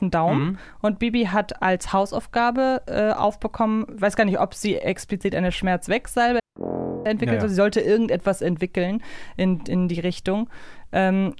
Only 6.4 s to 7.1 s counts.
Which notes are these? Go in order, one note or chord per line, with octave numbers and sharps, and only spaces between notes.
F1